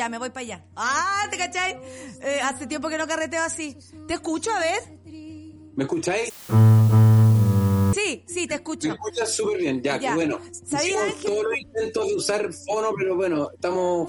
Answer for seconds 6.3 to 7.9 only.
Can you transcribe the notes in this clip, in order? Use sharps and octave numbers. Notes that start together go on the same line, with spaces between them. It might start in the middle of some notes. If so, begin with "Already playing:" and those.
A2
A2
G2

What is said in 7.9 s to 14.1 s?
Sí, sí, te escucho. Me escuchas súper bien, ya, Ya. que bueno. ¿Sabías, Ángel? todos los intentos de usar fono, pero bueno, estamos...